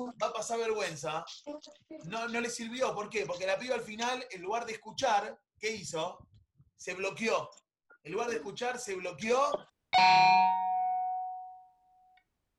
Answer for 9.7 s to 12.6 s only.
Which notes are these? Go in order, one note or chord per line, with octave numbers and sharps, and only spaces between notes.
F#5 A#5